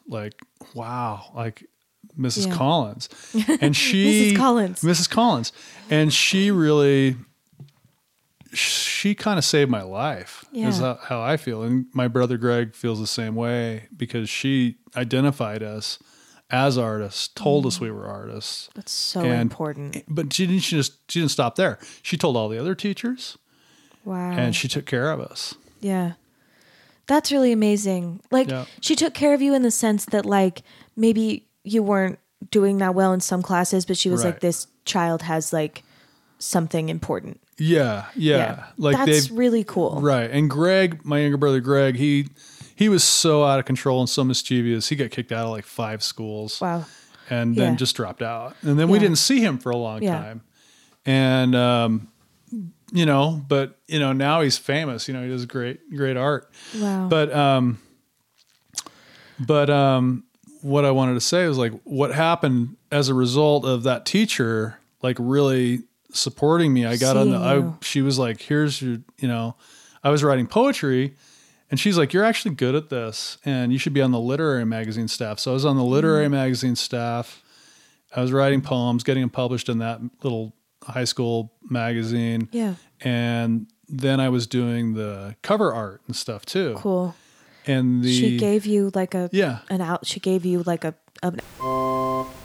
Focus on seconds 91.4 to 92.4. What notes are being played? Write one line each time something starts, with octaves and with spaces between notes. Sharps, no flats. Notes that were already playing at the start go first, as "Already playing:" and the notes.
C3 C6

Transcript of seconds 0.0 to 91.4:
like, wow, like Mrs. Yeah. Collins. And she Mrs. Collins. Mrs. Collins. And she really she kind of saved my life. Is Yeah. how, how I feel. And my brother Greg feels the same way because she identified us as artists, told us mm. we were artists. That's so And- important. But she didn't she just she didn't stop there. She told all the other teachers Wow. and she took care of us. Yeah. That's really amazing. Like Yeah. she took care of you in the sense that like maybe you weren't doing that well in some classes, but she was like, this child has like something important. Yeah, yeah. Like that's really cool. right. And Greg, my younger brother Greg, he he was so out of control and so mischievous. He got kicked out of like five schools. Wow. and then Yeah. just dropped out. And then we didn't see him for a long Yeah. time. And um, you know, but you know, now he's famous. You know, he does great, great art. Wow. But um, but um, what I wanted to say was like, what happened as a result of that teacher like really supporting me. I got on the. I, you. she was like, "Here's your," you know, I was writing poetry. And she's like, "You're actually good at this, and you should be on the literary magazine staff." So I was on the literary Mm-hmm. magazine staff. I was writing poems, getting them published in that little high school magazine. Yeah. And then I was doing the cover art and stuff too. Cool. And the she gave you like a Yeah. an out. She gave you like a an